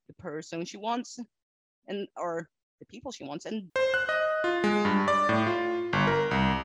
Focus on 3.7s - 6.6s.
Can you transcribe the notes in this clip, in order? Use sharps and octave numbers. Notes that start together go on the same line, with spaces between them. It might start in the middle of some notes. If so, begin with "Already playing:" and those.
C5
F#6
D#5
F4
G#3
G2
D5
A2
F4
G1
A#4
C2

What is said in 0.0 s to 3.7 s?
the person she wants, and or the people she wants, and